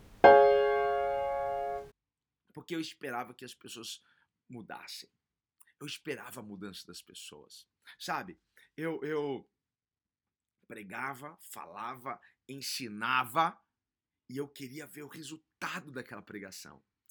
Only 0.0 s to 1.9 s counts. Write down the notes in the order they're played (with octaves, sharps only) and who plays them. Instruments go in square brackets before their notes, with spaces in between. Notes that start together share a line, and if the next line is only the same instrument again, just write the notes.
[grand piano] G#4 C#5 F5 G#5 G6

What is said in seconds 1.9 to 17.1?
Porque eu esperava que as pessoas mudassem. Eu esperava a mudança das pessoas. Sabe? Eu, eu pregava, falava, ensinava e eu queria ver o resultado daquela pregação.